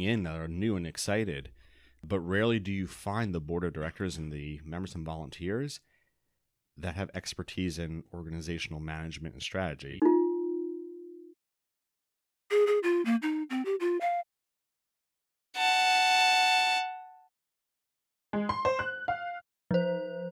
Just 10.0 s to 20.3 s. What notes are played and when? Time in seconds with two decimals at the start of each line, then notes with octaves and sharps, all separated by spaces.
10.02 D#4 F4
12.51 G#4
12.67 G#4
12.83 F4
13.05 A#3
13.22 D#4
13.50 C4
13.65 G4
13.80 F4
14.01 F5
15.57 F#5 A5
18.33 G#3
18.49 C6
18.65 C5
18.79 F#6
19.08 F5
19.71 F3 C5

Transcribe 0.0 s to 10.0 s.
in that are new and excited. But rarely do you find the board of directors and the members and volunteers that have expertise in organizational management and strategy.